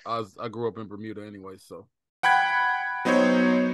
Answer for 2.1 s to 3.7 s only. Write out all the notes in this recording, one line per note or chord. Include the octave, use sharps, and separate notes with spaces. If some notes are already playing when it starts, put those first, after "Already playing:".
F#5 G5 B5 F#6 G#6
F#3 B3 D#4 C5 C#5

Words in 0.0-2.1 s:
I, I was I grew up in Bermuda anyway, so